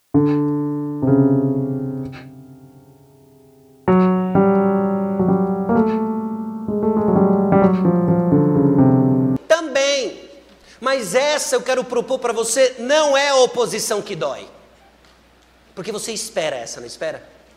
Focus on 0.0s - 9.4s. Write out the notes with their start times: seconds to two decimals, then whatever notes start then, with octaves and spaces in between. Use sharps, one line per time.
0.14 D3
1.02 C3
1.07 C#3
3.88 F#3
4.35 G3
5.19 F#3
5.28 G3
5.69 A#3
5.75 A3
6.68 G#3
6.83 A3
6.97 G#3
7.08 F#3
7.15 G3
7.52 G3
7.62 F#3
7.85 F3
8.08 F3
8.32 D3
8.55 C#3
8.78 C3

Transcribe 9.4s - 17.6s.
Também. Mas essa eu quero propor para você, não é a oposição que dói. Porque você espera essa, não espera?